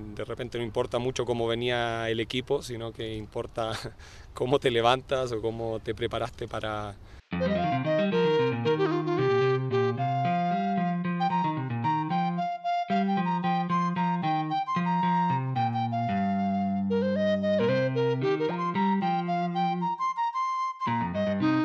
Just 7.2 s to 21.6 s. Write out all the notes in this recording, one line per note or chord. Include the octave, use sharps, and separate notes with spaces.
F2
C5
G3 D#5
F3 F5
D#3
C3
D#3 D#5
G3
F3 A#4
D#3
C3
A#2
D#3 A#4
G4
D#4
F4
F4
C3 G4
A#2
C3
A#2 G4
C3 F5
F3
G3
F3
F3
G5
F3 A#5
D#3
C3
A#2
D#3 A#5
F3 G5
F5
F5
G3 F5
G5
F3
A#5
F3 G5
F3 C6
F3 A#5
D#3 G5
G5
C6
F3
A#5
F3
C3
A#2 G5
G5
F5
G2
A#4
C5
D#5
D#5
A#2 A#4
C3 C5
A#4
D#3 G4
A#4
F3 A#5
C6
G3 A#5
F3 G5
F5
G5
A#5
C6
A#5
C6
C6
A#2 A#5
F2
G2 D#5
G2
C3 D#4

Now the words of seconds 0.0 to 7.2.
de repente no importa mucho cómo venía el equipo, sino que importa cómo te levantas o cómo te preparaste para,